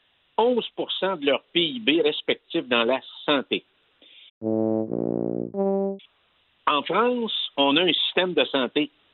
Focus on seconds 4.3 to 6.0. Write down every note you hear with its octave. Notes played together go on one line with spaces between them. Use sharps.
A2
A#1
G3